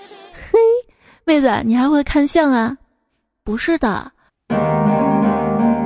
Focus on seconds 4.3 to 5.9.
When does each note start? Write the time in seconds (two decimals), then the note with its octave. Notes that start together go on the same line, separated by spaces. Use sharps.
4.50 D#2 D#3 G#3 B3
4.86 D#2 D#3 G#3 C4
4.98 C#4
5.11 C4
5.22 D#2 D#3 G#3 B3
5.59 D#2 D#3 G#3 A#3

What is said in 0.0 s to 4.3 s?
嘿，妹子，你还会看相啊？不是的，